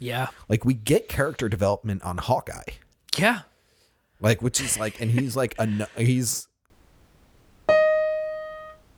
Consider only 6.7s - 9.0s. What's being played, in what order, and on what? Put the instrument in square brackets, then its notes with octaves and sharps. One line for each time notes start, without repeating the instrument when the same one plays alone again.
[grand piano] D#5